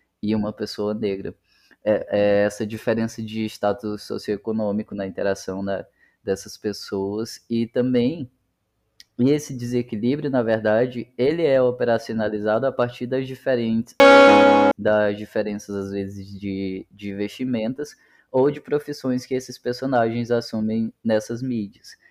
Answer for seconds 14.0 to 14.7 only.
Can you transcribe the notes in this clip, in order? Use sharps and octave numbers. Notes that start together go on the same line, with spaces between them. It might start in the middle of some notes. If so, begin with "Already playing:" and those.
Already playing: B3 C#4
G#2
G#2
G#2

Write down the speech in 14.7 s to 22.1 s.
das diferenças, às vezes, de, de vestimentas ou de profissões que esses personagens assumem nessas mídias.